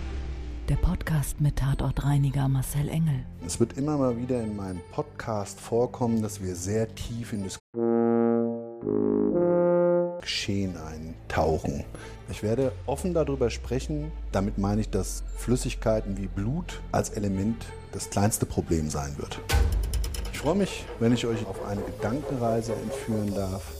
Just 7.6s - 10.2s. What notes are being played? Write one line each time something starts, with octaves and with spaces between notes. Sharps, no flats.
A#2
G#1
F3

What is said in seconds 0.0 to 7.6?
Der Podcast mit Tatortreiniger Marcel Engel. Es wird immer mal wieder in meinem Podcast vorkommen, dass wir sehr tief in das